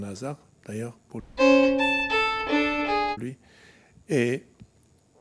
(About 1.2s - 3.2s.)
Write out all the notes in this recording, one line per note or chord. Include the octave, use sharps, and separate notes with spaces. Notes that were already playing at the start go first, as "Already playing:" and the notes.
C#4 C5
A5
A4
D4 A4
G#4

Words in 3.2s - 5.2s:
lui. Et,